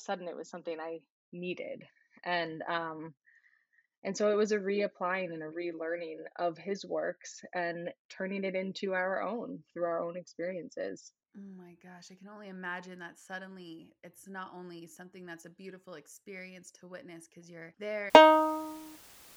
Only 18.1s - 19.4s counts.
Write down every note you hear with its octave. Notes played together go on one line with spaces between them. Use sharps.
D#4